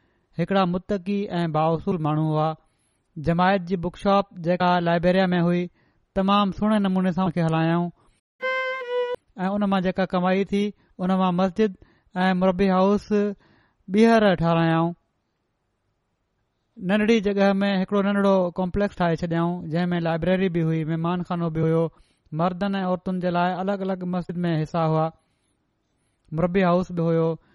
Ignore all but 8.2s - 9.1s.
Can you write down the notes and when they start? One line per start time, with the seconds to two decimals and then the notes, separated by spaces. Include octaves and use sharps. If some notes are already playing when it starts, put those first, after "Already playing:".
8.42 C5
8.83 B4